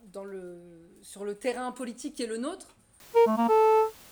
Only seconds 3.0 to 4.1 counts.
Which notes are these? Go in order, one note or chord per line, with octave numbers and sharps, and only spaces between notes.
A#4
A3
A#3
A4